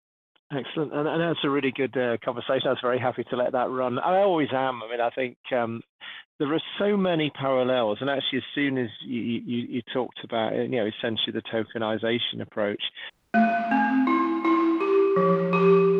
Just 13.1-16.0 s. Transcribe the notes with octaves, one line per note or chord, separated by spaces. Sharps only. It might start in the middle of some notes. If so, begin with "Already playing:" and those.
A3
C4
E4
E4
G4
F3
G4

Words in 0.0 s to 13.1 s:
Excellent, and, and that's a really good uh, conversation. I was very happy to let that run. I always am. I mean, I think um, there are so many parallels, and actually, as soon as you, you, you talked about, you know, essentially the tokenization approach,